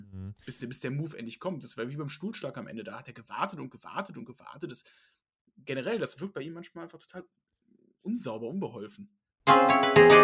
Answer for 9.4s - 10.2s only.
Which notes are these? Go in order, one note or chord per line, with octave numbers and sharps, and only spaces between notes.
C4 C#4 F4 G#4 C5
E4 C#5
B4
E2 G#4 C5 G5 A#5
D#4 G4 D5 F#5 G#5 C6